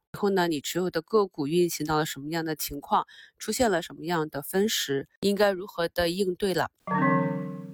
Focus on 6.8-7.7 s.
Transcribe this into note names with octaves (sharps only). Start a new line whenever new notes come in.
D3 E3 F#3 C4 D4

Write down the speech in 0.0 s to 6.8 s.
以后呢，你持有的个股运行到了什么样的情况，出现了什么样的分时，应该如何的应对了。